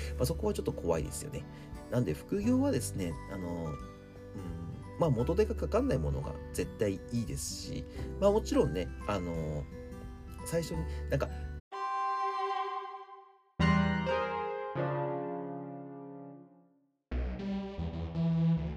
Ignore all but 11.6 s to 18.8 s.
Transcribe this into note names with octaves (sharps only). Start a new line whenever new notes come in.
G4 C6
E2 G3 A#5 C6 F#6
G#4 A#4 C5
C#3 F3 D4
B1
G3
E2
E2
E3
D2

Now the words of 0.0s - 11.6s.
まあ、そこはちょっと怖いですよね。なんで副業はですね、あの、うん、まあ元手がかかんないものが絶対いいですし、まあもちろんね、あの、最初になんか、